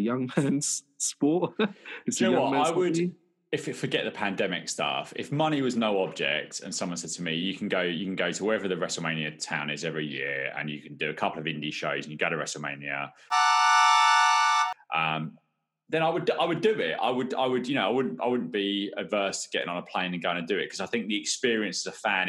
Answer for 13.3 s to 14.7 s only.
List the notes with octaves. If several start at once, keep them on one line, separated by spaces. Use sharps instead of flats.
F#5 A5 A#5 D6 E6 F#6